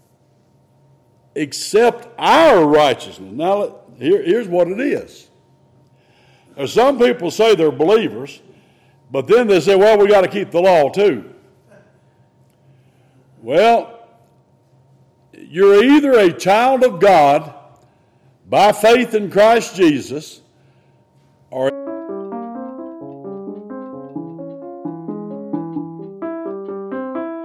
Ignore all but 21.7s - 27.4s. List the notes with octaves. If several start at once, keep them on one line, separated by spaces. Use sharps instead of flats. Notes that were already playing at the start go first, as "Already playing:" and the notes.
Already playing: C#4
E4
G3
A#3
C4
E4
C#3
G3
G#3
C4
C#3
E3
C#4
F4
E3
G#3
C#4
E3
E3
G3
E4
G3
G3
C4
E4